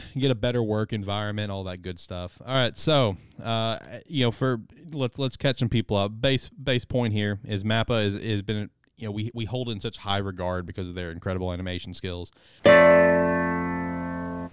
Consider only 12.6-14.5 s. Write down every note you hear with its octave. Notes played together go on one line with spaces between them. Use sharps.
F2 A3 D5